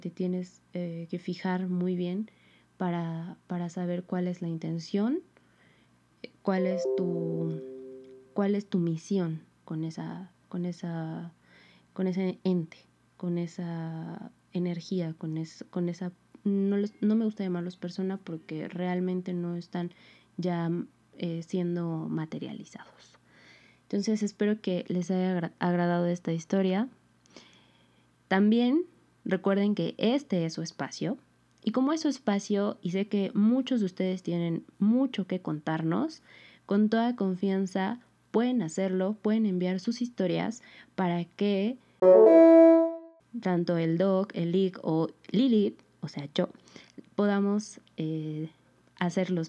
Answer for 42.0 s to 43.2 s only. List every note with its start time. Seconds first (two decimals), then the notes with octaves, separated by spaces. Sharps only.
42.02 F#3
42.14 A3
42.26 E4